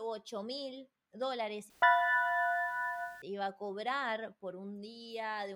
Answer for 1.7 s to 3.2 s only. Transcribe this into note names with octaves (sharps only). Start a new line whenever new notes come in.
F5 B5 F#6 A6